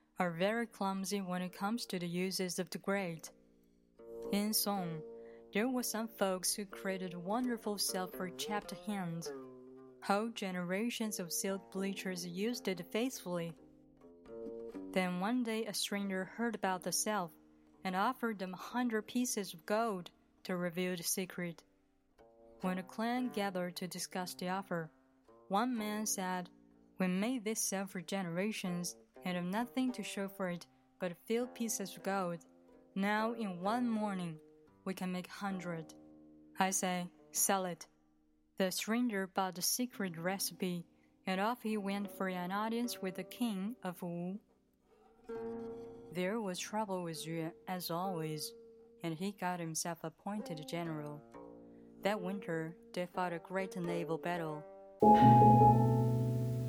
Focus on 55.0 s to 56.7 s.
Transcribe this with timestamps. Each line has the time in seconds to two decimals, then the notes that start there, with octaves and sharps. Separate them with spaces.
55.02 A3 G#5
55.22 B2
55.42 A3
55.61 A4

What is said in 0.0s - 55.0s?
are very clumsy when it comes to the uses of the great. In Song, there were some folks who created wonderful silk for chapped hands. Whole generations of silk bleachers used it faithfully. Then one day a stranger heard about the self and offered them a hundred pieces of gold to reveal the secret. When the clan gathered to discuss the offer, one man said, We made this self for generations and have nothing to show for it but a few pieces of gold. Now, in one morning, we can make a hundred. I say, sell it. The stranger bought the secret recipe, and off he went for an audience with the king of Wu. There was trouble with Yue as always, and he got himself appointed general. That winter, they fought a great naval battle,